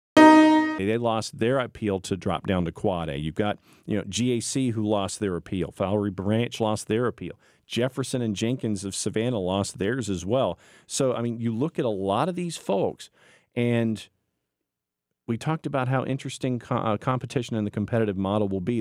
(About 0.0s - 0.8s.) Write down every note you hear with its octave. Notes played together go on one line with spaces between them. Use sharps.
D#4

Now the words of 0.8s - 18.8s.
They lost their appeal to drop down to quad A. You've got, you know, GAC who lost their appeal. Flowery Branch lost their appeal. Jefferson and Jenkins of Savannah lost theirs as well. So, I mean, you look at a lot of these folks and we talked about how interesting co- uh, competition and the competitive model will be.